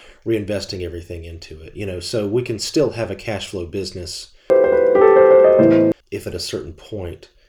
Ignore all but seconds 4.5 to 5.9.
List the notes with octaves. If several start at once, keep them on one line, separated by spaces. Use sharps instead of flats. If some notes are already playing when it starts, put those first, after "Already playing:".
Already playing: E4 F#4 G4 A4 B4 C5
C5
B4
G4
A4
C5
C5
D#5
A2 E3 B3 C5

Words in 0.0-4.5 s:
reinvesting everything into it. You know, so we can still have a cash flow business